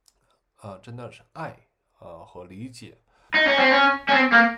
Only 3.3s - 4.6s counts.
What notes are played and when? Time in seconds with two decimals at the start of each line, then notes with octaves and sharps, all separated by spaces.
3.34 D#4
3.47 C#4
3.58 C4
3.71 C#4
4.09 C#4
4.13 C4
4.32 A#3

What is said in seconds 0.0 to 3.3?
啊，真的是爱啊和理解，